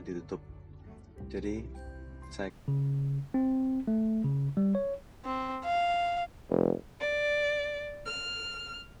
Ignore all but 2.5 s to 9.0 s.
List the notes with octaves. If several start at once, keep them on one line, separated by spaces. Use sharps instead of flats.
C#3
C4
A3
C#3
G3
C#5
C4
F5
F1
D5
F6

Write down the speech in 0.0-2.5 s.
ditutup. Jadi saya